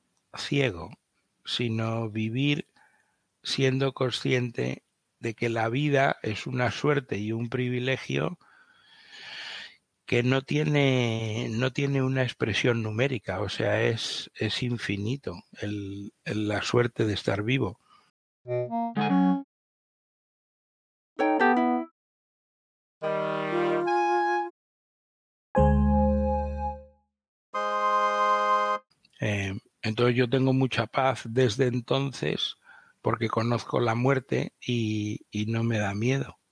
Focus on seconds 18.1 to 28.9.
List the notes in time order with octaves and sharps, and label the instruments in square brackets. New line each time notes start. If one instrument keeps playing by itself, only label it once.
[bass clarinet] B2
A#3
[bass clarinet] D3 [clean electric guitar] G#3 D#4 G#5
[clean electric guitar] F#3 [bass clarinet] C#4
[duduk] D#4 [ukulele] A4 C#5 G5
[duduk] B3 [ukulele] G4 A4
[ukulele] E4
[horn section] D#3 G3
[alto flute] F4
[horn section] G#5
[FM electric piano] D2 G#3 C5 G#5
[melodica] G#3 C5 C6 D#6